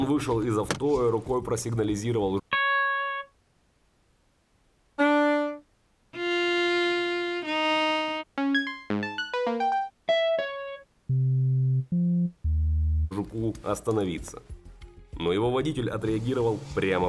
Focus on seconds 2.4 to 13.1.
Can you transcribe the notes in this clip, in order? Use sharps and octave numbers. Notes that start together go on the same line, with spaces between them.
C#5
D4
F4
D#4
C#4
G#6
C6
G#2
A5
F#6
B4
A#3
G5
G5
E5
C#5
C3
F3
D#2